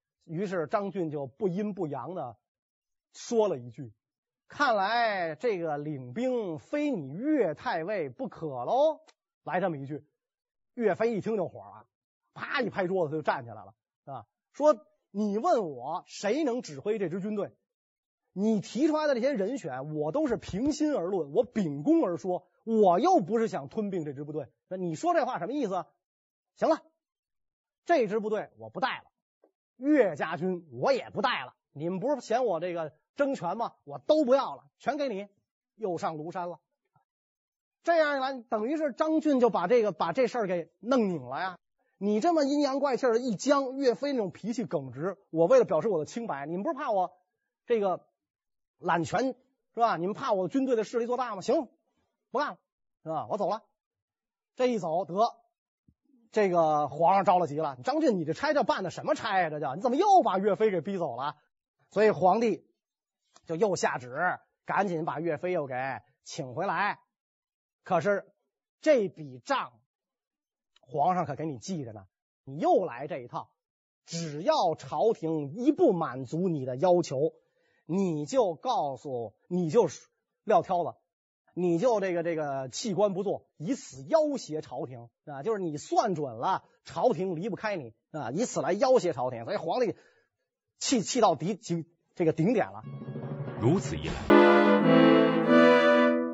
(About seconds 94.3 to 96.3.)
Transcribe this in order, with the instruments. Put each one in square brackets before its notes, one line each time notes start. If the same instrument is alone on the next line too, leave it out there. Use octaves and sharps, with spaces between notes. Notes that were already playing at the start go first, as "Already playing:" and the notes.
Already playing: [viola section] G#3 D4 F4 B4
E3 A3 C4
B3 E4 B4 D5